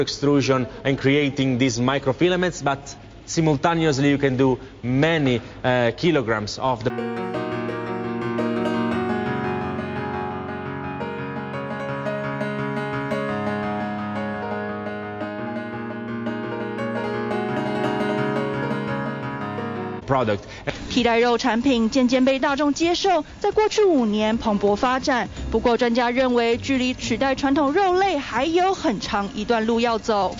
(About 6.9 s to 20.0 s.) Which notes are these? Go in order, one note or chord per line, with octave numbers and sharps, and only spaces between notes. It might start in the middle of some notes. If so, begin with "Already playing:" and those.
Already playing: A#2 F#4
A#3
F#3
A#2 D#4
A#2
A#3
F#3
A#2
A#2
A#3 D#4
F#3
D#4
A#2
F#2 F#4
G#3
C#3
F#2
F#2
G#3
C#3 G#4
F#2
F#2
G#3
C#3
F#2
G#3 A#4
C#3
G#3
C#3 C#5
G#3
C#5
C#3
G#3 D#5
C#3
G#3
C#3
G#3
C#3
G#3 C#5
G#2
G#3
G#2
G#3
G#2
G#3 C#5
G#2
A#4
G#3
G#2
G#3
G#2
G#3 D#4
A#2
G#4
G#3
A#2 G#4
G#3
A#2
G#3 D#4
A#2
A#4
G#3
A#2 C#5
G#3 A#4
G#4
A#2
G#3 F#4
C#3
D#4
G#3 G#4
F#4
C#3 D#4
G#3
D#4
C#3
G#3 C#5
C#3
A#4
G#3
C#3 C#5
G#3
C#3
G#2
A#3
F#3